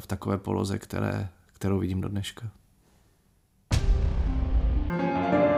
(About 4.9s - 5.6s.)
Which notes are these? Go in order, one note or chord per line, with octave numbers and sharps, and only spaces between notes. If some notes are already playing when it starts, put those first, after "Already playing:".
Already playing: F3
C#4
F#2
F5
D3 D5